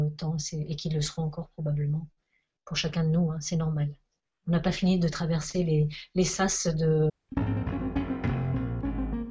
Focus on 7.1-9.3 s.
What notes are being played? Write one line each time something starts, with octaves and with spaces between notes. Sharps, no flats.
C4
A#1 G#2 C#4
C4
C4
G#1 F#2 C#3
C#4
C4
F#1 F#2 C#3 C#4
C4
F1 F2 C3 A#3
A#1 A#2 C4
G#1 G#2 C#4
C4
A#3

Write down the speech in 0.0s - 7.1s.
temps et qui le seront encore probablement pour chacun de nous, hein, c'est normal on n'a pas fini de traverser les, les sas